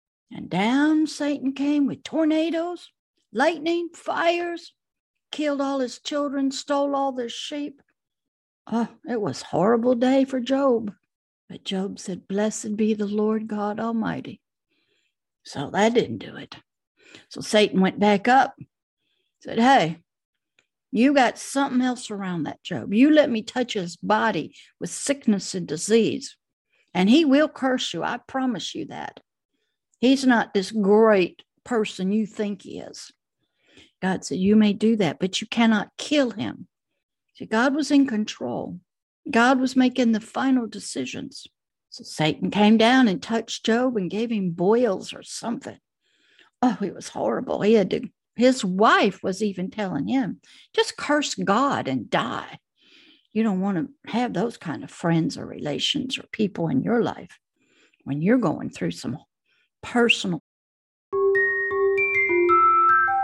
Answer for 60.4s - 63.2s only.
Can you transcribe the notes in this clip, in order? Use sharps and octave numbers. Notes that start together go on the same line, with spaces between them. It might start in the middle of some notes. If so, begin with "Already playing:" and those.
G4
A#6
G4
D7
C7
F4
E6
G6
G5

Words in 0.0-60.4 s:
And down Satan came with tornadoes, lightning, fires, killed all his children, stole all their sheep. Oh, it was horrible day for Job. But Job said, Blessed be the Lord God Almighty. So that didn't do it. So Satan went back up, said, Hey, you got something else around that Job. You let me touch his body with sickness and disease, and he will curse you. I promise you that. He's not this great person you think he is. God said, You may do that, but you cannot kill him. See, God was in control. God was making the final decisions. So Satan came down and touched Job and gave him boils or something. Oh, it was horrible. He had to his wife was even telling him, just curse God and die. You don't want to have those kind of friends or relations or people in your life when you're going through some personal